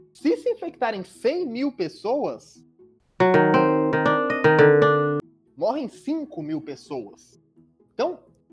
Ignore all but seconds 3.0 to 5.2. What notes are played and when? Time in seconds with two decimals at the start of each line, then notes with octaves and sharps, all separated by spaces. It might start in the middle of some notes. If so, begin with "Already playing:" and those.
3.20 F#3
3.34 D#3
3.54 C4
3.93 D#3
4.06 D4
4.30 D#5
4.44 D#3
4.59 D3
4.82 D4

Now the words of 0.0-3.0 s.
Se se infectarem 100 mil pessoas,